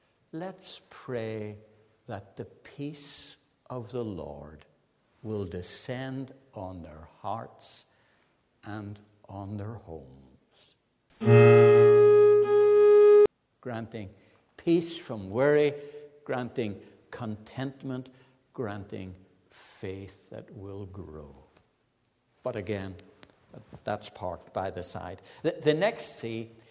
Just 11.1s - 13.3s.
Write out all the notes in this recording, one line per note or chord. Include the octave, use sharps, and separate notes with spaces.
A#2 G#4
G#4